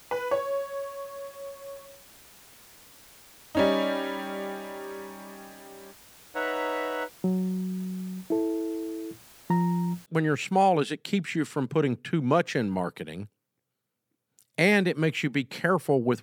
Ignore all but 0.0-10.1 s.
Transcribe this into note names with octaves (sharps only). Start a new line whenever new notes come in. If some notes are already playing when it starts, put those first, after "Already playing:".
B4
C#5
G3 C#4 D#4
D#4 B4 C#5 E5 F#5 A#5
F#3
E4 A4
F3 A#5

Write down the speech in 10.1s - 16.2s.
when you're small is it keeps you from putting too much in marketing and it makes you be careful with